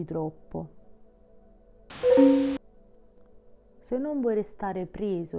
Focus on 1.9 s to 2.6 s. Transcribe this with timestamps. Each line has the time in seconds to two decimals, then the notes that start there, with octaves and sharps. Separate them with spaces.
2.03 B4
2.10 C5
2.17 C#4